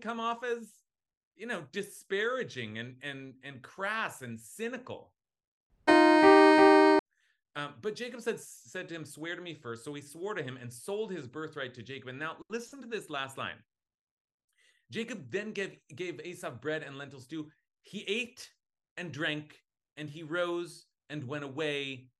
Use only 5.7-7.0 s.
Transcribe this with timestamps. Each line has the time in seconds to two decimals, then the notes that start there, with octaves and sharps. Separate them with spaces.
5.88 D#4 F4
6.23 G4
6.58 G4